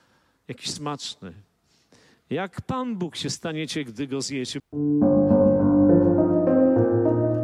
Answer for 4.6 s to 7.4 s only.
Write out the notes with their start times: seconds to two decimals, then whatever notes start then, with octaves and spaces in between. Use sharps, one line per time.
4.73 D3
5.02 G1
5.31 G1
5.60 G2
5.89 F3
6.18 D#4
6.47 C4
6.76 A#2
7.05 D#4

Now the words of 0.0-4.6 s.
Jaki smaczny. Jak Pan Bóg się staniecie, gdy go zjecie.